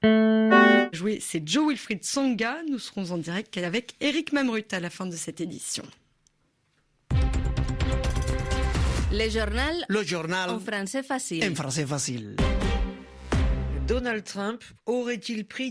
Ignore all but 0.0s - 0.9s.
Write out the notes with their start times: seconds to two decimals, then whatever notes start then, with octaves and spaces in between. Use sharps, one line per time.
0.04 A3
0.51 G3 B3 F#4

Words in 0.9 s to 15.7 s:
jouer, c'est Joe Wilfried Songa. Nous serons en direct avec Eric Mamrut à la fin de cette édition. Le journal. Le journal. En français facile. En français facile. Donald Trump aurait-il pris